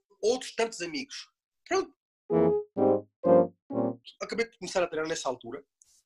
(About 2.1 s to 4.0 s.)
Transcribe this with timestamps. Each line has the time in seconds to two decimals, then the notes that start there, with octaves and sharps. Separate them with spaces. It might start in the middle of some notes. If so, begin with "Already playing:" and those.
2.30 F2 E3 A#3 G#4
2.76 G#2 G3 C4
3.24 G2 F3 A#3 C#4 C5
3.70 A#2 G3 C4 C#4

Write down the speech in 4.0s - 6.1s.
acabei de começar a treinar nessa altura.